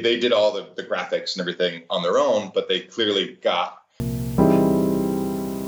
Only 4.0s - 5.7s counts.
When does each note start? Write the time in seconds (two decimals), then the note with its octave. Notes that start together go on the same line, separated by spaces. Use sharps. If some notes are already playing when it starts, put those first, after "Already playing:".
Already playing: C2 A#2 F3 A#3
4.38 E3 G3 C4 D#4 G#4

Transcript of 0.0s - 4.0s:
they did all the, the graphics and everything on their own, but they clearly got